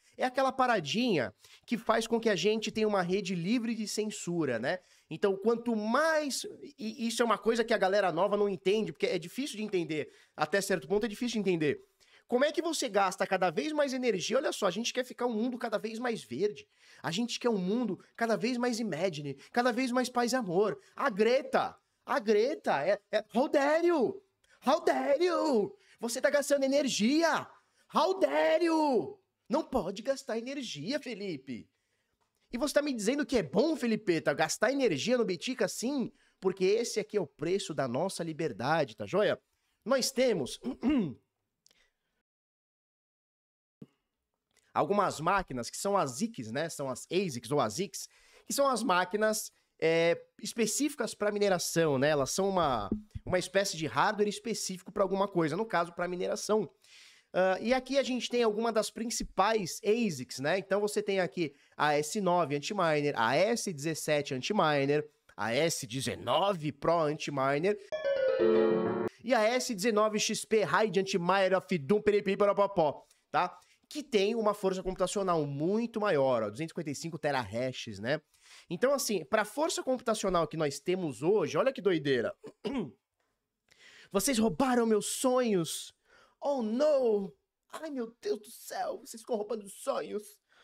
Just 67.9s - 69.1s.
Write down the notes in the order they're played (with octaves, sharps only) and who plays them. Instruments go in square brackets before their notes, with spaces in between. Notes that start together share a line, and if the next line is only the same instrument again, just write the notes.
[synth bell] D#5
C#5
C5
A#4
[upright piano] A3 [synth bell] F4 A4
[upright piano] C#4 [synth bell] F4 A4
[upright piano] F#3
A#2